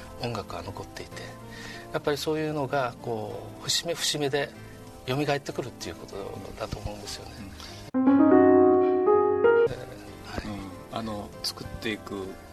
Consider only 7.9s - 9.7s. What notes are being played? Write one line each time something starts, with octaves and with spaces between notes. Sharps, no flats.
C4
C#4
D#4
F#4
G#4
A#4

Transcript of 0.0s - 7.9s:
音楽が残っていてやっぱりそういうのがこう節目節目で蘇ってくるっていうことだと思うんですよね、